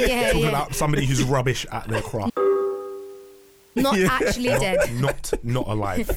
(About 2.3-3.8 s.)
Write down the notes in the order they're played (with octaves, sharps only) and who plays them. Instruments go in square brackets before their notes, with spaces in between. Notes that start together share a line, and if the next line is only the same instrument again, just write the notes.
[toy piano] D4 G4 B4 D#6